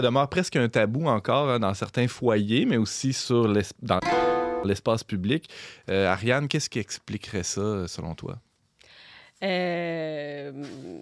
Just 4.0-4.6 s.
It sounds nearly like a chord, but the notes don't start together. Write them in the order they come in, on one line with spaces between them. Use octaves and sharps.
E4 F4 A4 B3